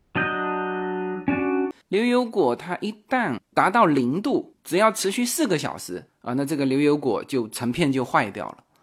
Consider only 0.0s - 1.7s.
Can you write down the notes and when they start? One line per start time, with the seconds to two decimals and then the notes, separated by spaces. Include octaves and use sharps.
0.16 F#3 D4 D#5 G6
1.28 C#4 D4 F#4 D5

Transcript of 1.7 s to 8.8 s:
牛油果它一旦达到零度，只要持续四个小时啊，那这个牛油果就成片就坏掉了